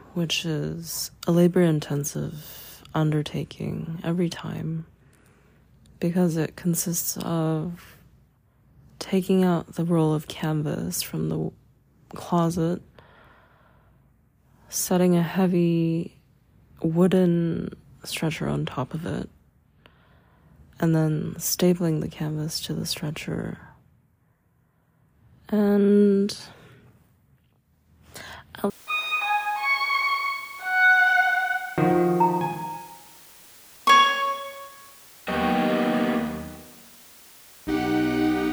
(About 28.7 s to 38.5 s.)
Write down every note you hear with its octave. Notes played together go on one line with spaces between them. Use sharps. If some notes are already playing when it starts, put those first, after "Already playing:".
D#6
G#5
C#6
F#5
D#3 F3 F#4
A#5
G#5
C#5 C#6
D#2 F#3 A#3 B3 G4 D#5 G5 C#6
B1 D#4 G4 F#5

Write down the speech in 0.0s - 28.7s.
which is a labor intensive undertaking every time because it consists of taking out the roll of canvas from the closet, setting a heavy wooden stretcher on top of it, and then stapling the canvas to the stretcher. And at